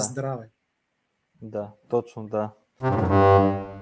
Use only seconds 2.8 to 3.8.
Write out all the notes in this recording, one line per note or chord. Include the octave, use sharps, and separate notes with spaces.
C3
G2
A2
F#2
G2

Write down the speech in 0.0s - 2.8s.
здраве. Да, точно да.